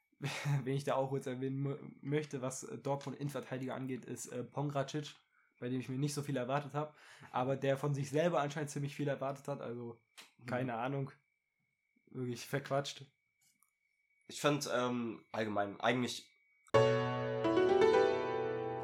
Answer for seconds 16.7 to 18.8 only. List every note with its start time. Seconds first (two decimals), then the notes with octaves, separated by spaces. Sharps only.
16.74 B2 A4 C#5
17.44 E4
17.57 F#4
17.69 G4
17.81 A4
17.93 G4 B4